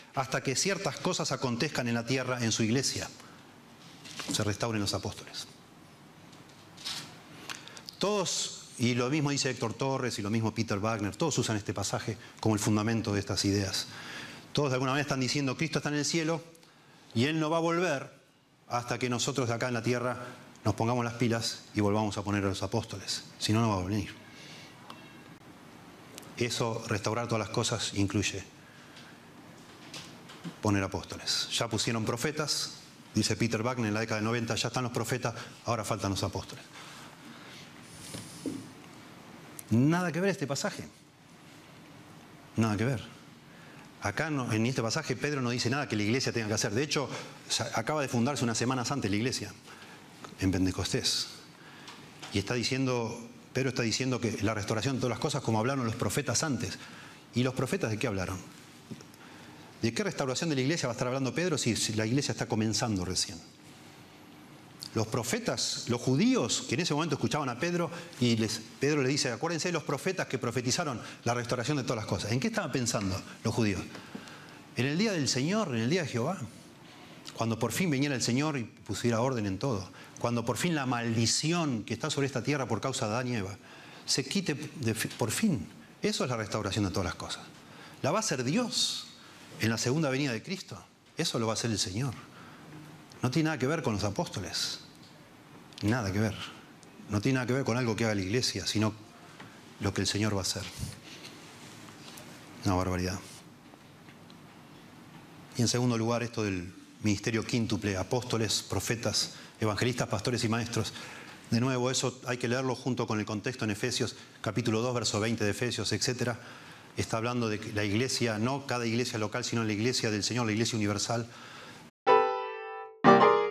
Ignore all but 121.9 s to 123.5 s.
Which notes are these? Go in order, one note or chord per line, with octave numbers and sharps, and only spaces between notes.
G4 A4 B4 B5
C2 A#3 G4 D5 D6
G#4 A#4 D5 C6